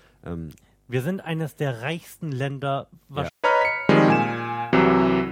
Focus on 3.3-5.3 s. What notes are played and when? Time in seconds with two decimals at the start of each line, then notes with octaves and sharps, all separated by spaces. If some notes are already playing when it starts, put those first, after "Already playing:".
3.44 B4 C#5 D#5 A#5 B5 F6
3.61 B6 C#7
3.89 D#3 F3 G3 G#3 C4
4.08 A#2 G#5 E7
4.73 C2 C3 E3 F#3